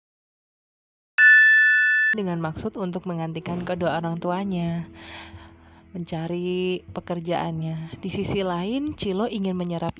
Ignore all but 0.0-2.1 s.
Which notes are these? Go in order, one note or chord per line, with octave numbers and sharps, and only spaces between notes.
F#6 A6 E7